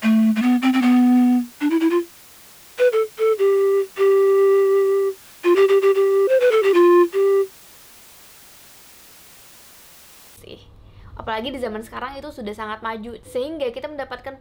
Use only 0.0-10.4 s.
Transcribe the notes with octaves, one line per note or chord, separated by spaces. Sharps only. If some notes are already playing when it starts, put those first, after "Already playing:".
A3
A3
B3
C4
C4
B3
D4
E4
E4
F4
B4
A4
A4
G4
G4
F4
G4
G4
G4
G4
C5
B4
A4
G4
F4
G4